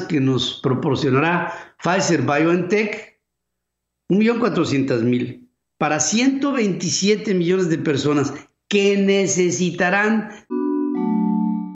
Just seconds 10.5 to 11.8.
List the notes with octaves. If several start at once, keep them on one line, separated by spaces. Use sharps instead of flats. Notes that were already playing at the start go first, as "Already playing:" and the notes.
Already playing: B3 D4 F#4
F#3 A3 D4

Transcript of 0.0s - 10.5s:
que nos proporcionará Pfizer BioNTech, 1.400.000 para 127 millones de personas que necesitarán